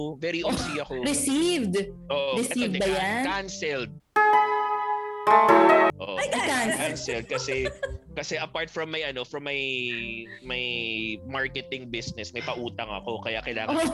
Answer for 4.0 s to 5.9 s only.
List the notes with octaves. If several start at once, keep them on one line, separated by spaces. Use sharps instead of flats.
G#4
B5
G#3 A3
F#3 A3 E4
D#5 E5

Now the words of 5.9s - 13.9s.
Oo. Ay, cancelled. cancelled kasi kasi apart from my ano from my my marketing business may pautang ako kaya kailangan Oh.